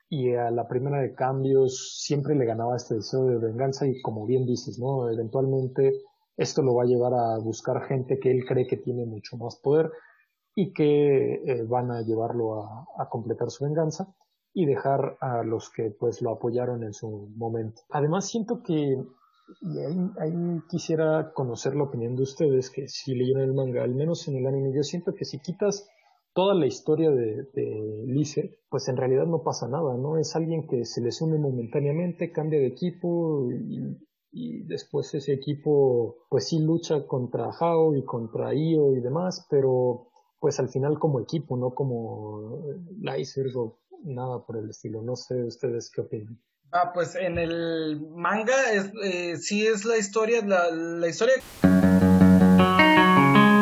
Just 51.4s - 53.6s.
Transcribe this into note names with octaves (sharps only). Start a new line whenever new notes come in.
F#2
F#2
F#2
F#2
F#2
F#3
D#4
F#3
C#3
G#3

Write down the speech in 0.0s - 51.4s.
Y a la primera de cambios siempre le ganaba este deseo de venganza y como bien dices, ¿no? Eventualmente esto lo va a llevar a buscar gente que él cree que tiene mucho más poder y que eh, van a llevarlo a, a completar su venganza y dejar a los que pues lo apoyaron en su momento. Además siento que y ahí, ahí, quisiera conocer la opinión de ustedes, que si leyeron el manga, al menos en el anime, yo siento que si quitas toda la historia de, de pues en realidad no pasa nada, ¿no? Es alguien que se les une momentáneamente, cambia de equipo y, después ese equipo pues sí lucha contra Hao y contra Io y demás, pero pues al final como equipo, no como Lizer o nada por el estilo. No sé ustedes qué opinan. Ah, pues en el manga es, eh, sí es la historia, la, la, historia de